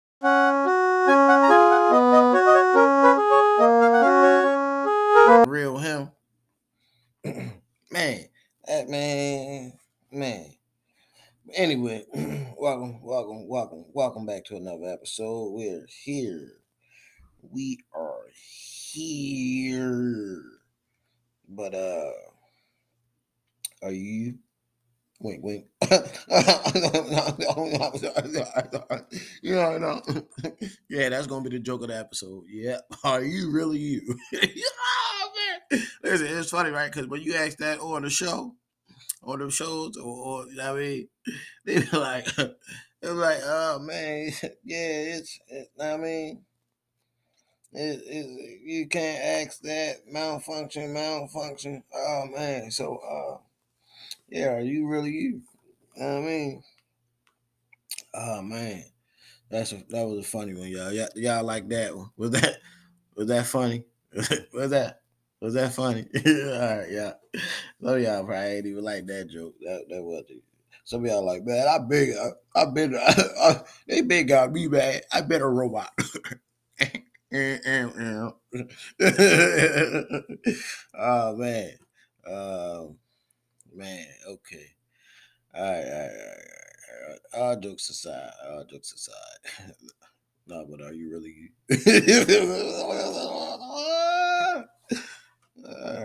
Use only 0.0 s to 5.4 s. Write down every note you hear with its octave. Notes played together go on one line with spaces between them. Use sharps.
C#4 F#5
F#4
C#4 G#5
F#5
A#5
F4 G#4 G#5
F#5
B3 D#5
D#5
F#4 C#5
D#5
C#5
C#4 A#4
B4
G#4
C#5
A#3 D#5
F5
F#5
C#4 F#4 F5
C#5
C#4
G#4
A#4
A#3 B4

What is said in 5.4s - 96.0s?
real him. man, that man, man. Anyway, welcome, welcome, welcome, welcome back to another episode. We're here. We are here. But uh are you wink wink? you know, no. yeah, that's gonna be the joke of the episode. Yeah. Are you really you? oh, man. Listen, it's funny, right? Because when you ask that on the show, on the shows, or, or I mean, they be like, it was like, oh man, yeah, it's, it, I mean, it, it, you can't ask that malfunction, malfunction. Oh man, so uh, yeah, are you really you? you know I mean, oh man, that's a, that was a funny one, y'all. y'all. Y'all like that one? Was that was that funny? was that? Was that funny? All right, yeah. Some of y'all probably ain't even like that joke. That that was it. Some of y'all like, man, I big, I, I been, I, I, they big got me, man. I been a robot. Eh, eh, eh. oh man, um, Man, okay. All right, all right, all right, all, right. all jokes aside, all jokes aside. nah, but are you really? all